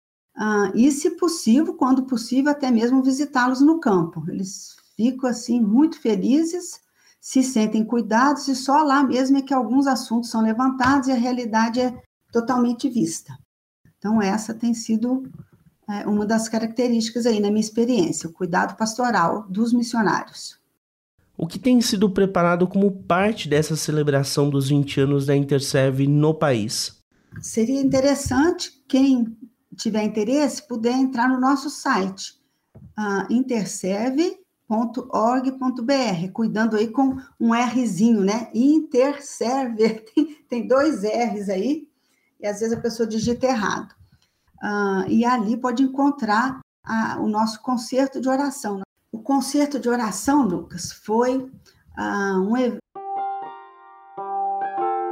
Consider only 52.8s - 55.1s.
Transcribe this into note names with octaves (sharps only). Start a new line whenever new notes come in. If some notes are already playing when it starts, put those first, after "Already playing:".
G4
F5 C6
A#5 D6
G3
G5 G#5
F4 A4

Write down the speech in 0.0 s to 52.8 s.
ah, e, se possível, quando possível, até mesmo visitá-los no campo. Eles ficam, assim, muito felizes, se sentem cuidados, e só lá mesmo é que alguns assuntos são levantados e a realidade é totalmente vista. Então, essa tem sido é, uma das características aí na minha experiência, o cuidado pastoral dos missionários. O que tem sido preparado como parte dessa celebração dos 20 anos da Interserve no país? Seria interessante quem tiver interesse puder entrar no nosso site uh, interserve.org.br, cuidando aí com um Rzinho, né? Interserve, tem, tem dois R's aí, e às vezes a pessoa digita errado. Uh, e ali pode encontrar a, o nosso concerto de oração. O concerto de oração, Lucas, foi uh, um,